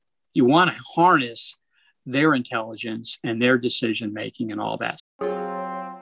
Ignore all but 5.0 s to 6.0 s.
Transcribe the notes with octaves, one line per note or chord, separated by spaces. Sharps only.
F#3 C4 F4 G#4 C#5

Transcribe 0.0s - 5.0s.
you want to harness their intelligence and their decision making and all that.